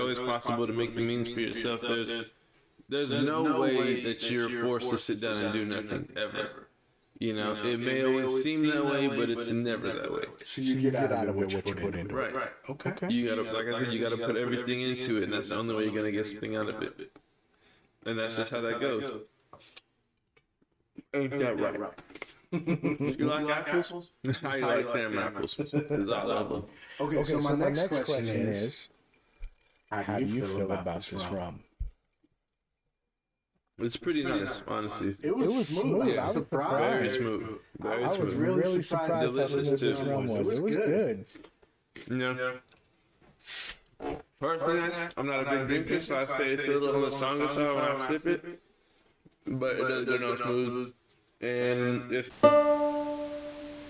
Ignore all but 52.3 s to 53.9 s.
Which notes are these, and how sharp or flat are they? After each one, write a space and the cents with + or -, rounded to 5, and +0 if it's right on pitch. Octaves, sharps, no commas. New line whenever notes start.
D4 +0 D5 +20